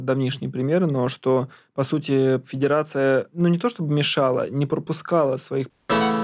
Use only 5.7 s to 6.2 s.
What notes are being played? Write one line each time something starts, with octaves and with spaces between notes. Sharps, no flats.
C#3 E3 A3 C#4 E5
F#5